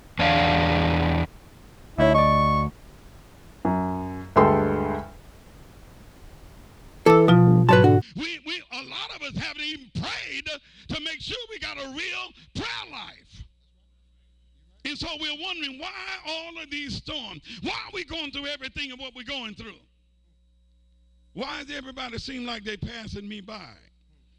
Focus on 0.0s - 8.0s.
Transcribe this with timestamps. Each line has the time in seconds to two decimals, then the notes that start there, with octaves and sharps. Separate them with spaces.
0.19 E2 D4 C#5 F5
1.98 D2 D#4 E4 C#5 E5
2.14 D5 D#5 C#6
3.65 F#2
4.36 D2 G2 G#3 A4 G5 C6
7.06 E3 A4 D6 E6
7.28 B2 F3 F4
7.46 G1
7.69 G#2 F#3 B4 C#5 A5
7.84 D3 F#4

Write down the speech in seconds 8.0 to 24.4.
We, we, a lot of us haven't even prayed to make sure we got a real prayer life. And so we're wondering why all of these storms? Why are we going through everything of what we're going through? Why does everybody seem like they're passing me by?